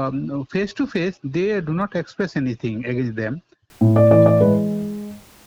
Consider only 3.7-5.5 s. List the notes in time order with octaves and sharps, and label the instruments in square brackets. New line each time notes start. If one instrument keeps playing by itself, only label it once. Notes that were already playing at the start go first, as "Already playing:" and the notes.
[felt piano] A2
D5
E3 D5
D5
G#3 B4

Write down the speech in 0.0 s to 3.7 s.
face to face, they do not express anything against them.